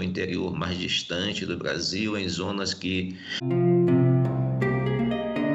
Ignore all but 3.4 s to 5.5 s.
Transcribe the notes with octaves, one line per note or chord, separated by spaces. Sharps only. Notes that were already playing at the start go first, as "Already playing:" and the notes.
Already playing: C3 F4
F3
C3
C2
A#3 G4
G#4
A#3
D#5
D3 D#5